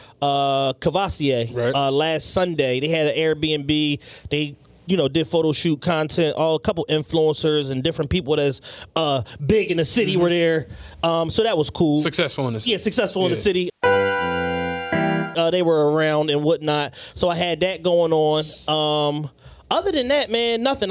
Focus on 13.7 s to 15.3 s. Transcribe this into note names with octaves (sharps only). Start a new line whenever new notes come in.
G2 B4 F5 G5 F6
F2
E3 G3 A#3 E4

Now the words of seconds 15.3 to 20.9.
Uh, they were around and whatnot. So I had that going on. Um, other than that, man, nothing.